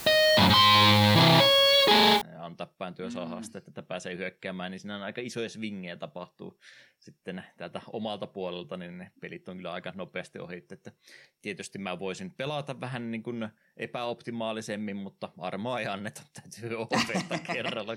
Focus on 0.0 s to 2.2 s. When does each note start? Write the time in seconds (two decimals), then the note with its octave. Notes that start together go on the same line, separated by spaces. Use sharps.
0.07 D#5
0.37 F#2 A2
0.50 G#2 C6
1.15 C3 E3
1.40 C#5
1.88 A3 G#4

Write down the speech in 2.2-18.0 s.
antaa pääntyä saa mm. että pääsee hyökkäämään, niin siinä on aika isoja swingejä tapahtuu sitten täältä omalta puolelta, niin ne pelit on kyllä aika nopeasti ohi. Että tietysti mä voisin pelata vähän niin kuin epäoptimaalisemmin, mutta armoa ei anneta, täytyy opettaa kerralla